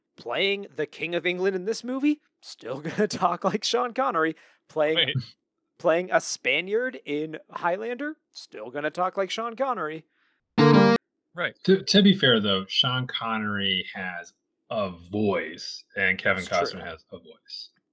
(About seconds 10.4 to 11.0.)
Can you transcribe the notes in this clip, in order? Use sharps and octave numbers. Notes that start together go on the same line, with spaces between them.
D3 A#3
G3 A#3